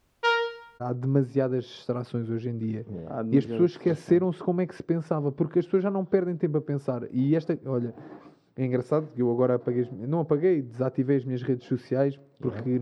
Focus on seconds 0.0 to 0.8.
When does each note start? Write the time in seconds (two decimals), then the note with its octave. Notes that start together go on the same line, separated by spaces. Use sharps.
0.23 A#4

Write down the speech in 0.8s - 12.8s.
Há demasiadas distrações hoje em dia. É. E as pessoas esqueceram-se como é que se pensava, porque as pessoas já não perdem tempo a pensar. E esta, olha, é engraçado que eu agora apaguei, não apaguei, desativei as minhas redes sociais, porque yeah.